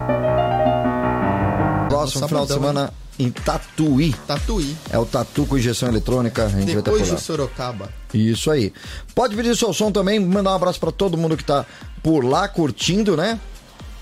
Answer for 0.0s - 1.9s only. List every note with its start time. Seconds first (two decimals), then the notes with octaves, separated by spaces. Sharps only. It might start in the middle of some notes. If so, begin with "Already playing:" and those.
Already playing: B1
0.09 B2 D5
0.23 D#5
0.27 B1
0.38 F5
0.47 B1 G5
0.59 D#5
0.65 B2 F5
0.84 B2
1.03 B1
1.22 G2
1.41 G#1
1.59 D#3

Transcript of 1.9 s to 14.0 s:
Próximo final de semana em Tatuí. Tatuí. É o Tatu com injeção eletrônica, a gente vai Depois estar por de. Sorocaba. Isso aí. Pode pedir seu som também, mandar um abraço pra todo mundo que tá por lá curtindo, né?